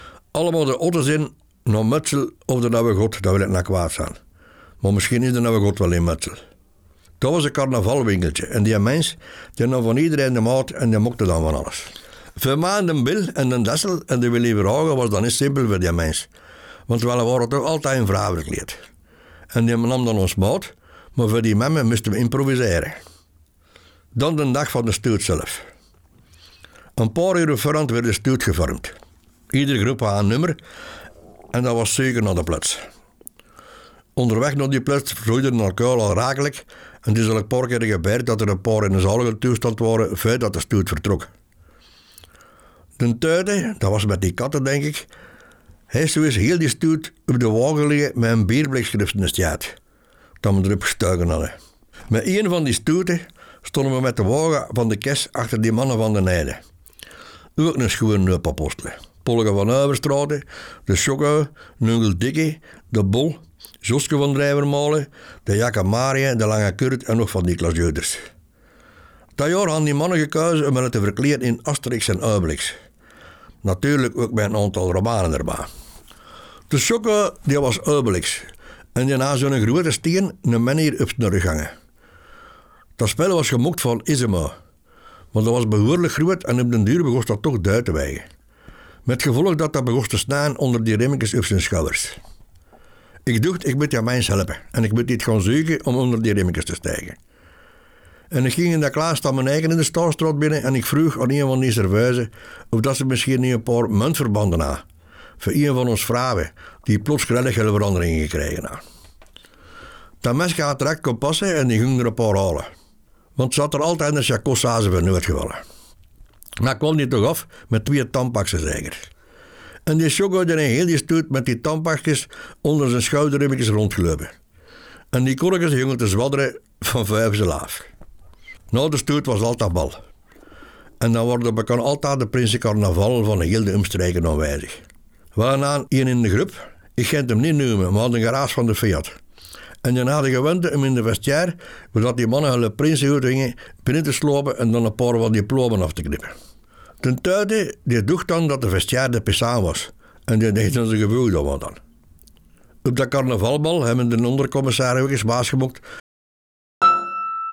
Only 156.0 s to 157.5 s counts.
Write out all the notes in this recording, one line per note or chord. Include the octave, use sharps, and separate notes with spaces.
E6